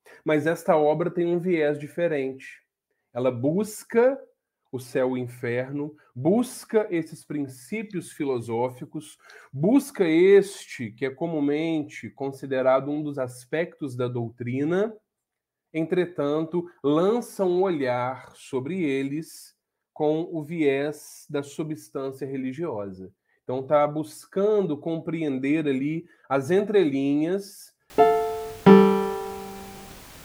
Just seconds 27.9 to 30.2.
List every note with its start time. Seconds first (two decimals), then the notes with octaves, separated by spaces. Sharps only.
27.98 A4 F5
28.66 G3 A4